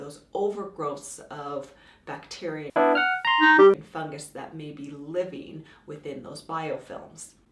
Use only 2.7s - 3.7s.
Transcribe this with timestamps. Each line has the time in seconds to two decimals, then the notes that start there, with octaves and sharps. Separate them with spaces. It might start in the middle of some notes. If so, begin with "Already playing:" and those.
2.76 B3 D4 E4
2.95 F#5 F6
3.25 A#5 C6
3.41 D#4
3.59 G3 G4